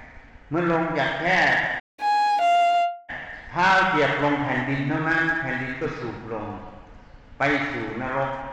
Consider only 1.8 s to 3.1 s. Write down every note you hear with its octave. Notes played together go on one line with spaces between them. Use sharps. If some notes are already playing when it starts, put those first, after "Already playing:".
G#5
F5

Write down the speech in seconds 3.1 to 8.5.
เท้าเหยียบลงแผ่นดินเท่านั้นแผ่นดินก็สูบลงไปสู่นรก